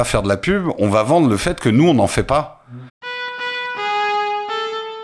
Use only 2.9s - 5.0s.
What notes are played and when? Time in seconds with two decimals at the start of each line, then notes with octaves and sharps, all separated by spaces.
3.03 B4
3.39 B4
3.76 G#4
4.49 A4